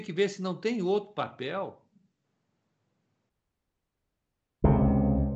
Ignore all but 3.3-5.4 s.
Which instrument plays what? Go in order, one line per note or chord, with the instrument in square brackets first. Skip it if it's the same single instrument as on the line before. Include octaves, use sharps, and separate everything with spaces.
[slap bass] C#2 C3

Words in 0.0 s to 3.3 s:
que ver se não tem outro papel